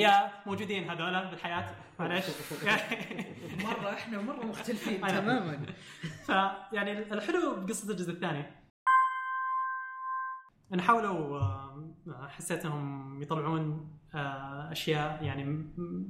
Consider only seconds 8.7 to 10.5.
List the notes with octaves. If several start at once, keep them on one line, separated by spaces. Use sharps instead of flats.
C6 G6